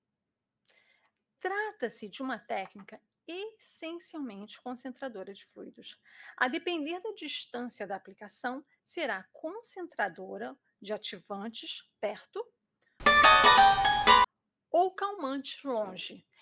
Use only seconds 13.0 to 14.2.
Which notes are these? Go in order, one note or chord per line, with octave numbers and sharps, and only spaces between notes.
D5
C#5 D#5 F#5 A5
B4 D5 A#5
G5
G#5
B4 D5 A#5 C6